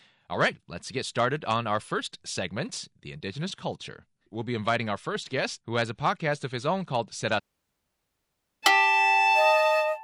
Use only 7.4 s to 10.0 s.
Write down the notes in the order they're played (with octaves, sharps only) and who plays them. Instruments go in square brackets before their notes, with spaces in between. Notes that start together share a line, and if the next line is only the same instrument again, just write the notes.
[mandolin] G4 [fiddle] A5
[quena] D#5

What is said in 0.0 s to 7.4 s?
All right, let's get started on our first segment, the indigenous culture. We'll be inviting our first guest, who has a podcast of his own called Sera